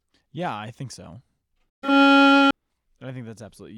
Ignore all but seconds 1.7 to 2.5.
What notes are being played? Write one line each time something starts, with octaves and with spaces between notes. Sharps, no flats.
C#4